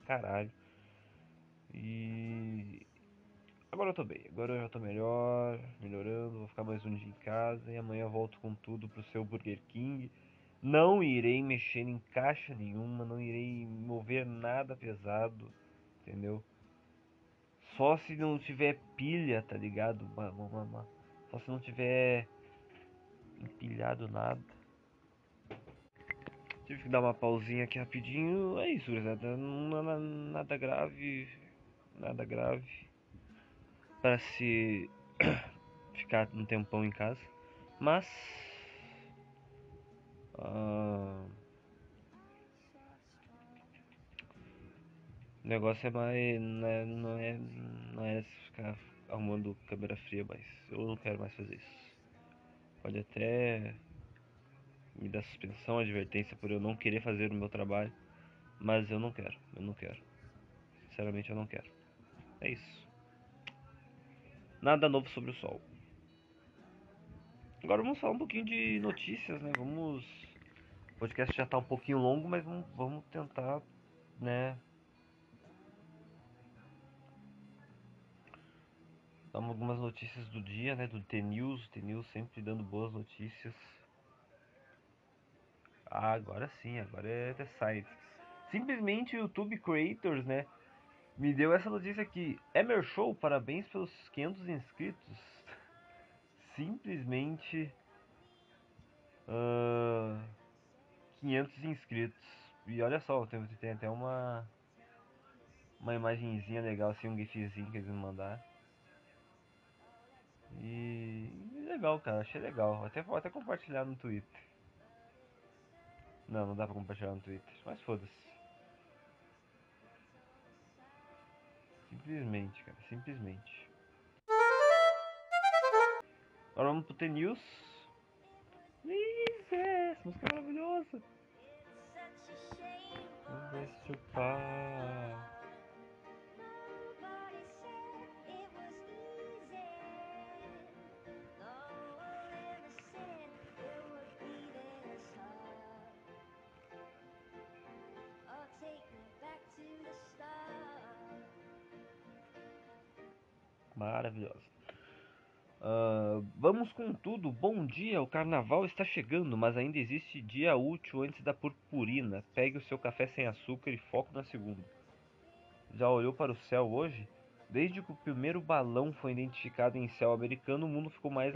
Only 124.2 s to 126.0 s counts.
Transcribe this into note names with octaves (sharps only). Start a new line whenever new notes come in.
A4
A#4
C5
D5
E5
F5
G5
E5
C5
A4
A#4